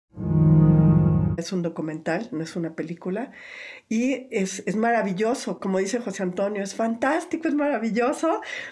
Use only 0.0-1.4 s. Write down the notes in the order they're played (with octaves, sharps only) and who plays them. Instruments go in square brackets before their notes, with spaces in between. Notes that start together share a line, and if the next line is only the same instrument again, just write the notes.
[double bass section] C2 F#2 A2 D#3 F3 G#3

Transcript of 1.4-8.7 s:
es un documental, no es una película, y es, es maravilloso, como dice José Antonio, es fantástico, es maravilloso,